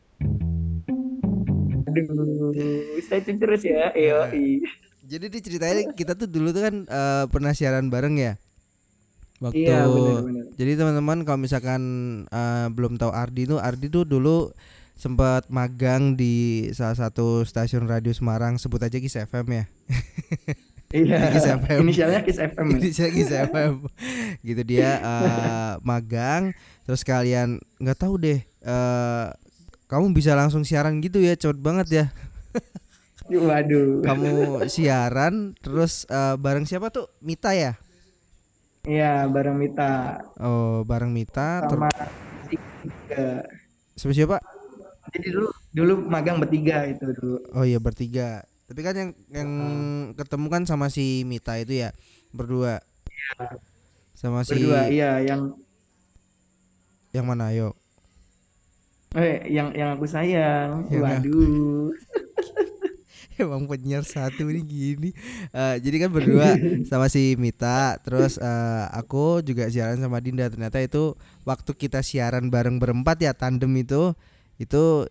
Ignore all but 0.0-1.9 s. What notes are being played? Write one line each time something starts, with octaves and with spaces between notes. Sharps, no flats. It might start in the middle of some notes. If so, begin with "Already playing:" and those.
D2 G#2
E2
B3 C4
A1 F#3 G#3
F1 F#2 D3 G3
A1 D2 C3